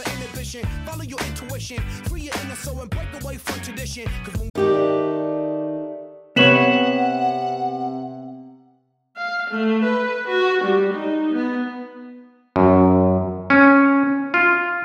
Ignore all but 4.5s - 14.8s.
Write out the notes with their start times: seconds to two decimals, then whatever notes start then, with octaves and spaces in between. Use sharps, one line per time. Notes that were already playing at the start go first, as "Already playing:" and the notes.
4.55 D#3 A3 D4 G4
6.36 C3 B3 B4 C#5 F#5 B6 E7 F#7
9.17 F5
9.50 A3
9.84 B4
10.28 F#4
10.64 G3
10.94 D#4
11.34 B3
12.56 F#2
13.50 C#4
14.34 F4